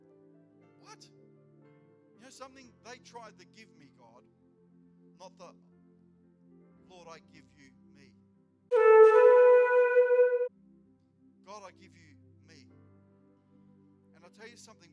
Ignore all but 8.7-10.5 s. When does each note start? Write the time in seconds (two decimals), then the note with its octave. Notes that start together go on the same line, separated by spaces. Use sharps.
8.72 B4
8.76 A4
9.03 A4
9.13 B4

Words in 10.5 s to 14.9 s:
God, I give you me. And I'll tell you something,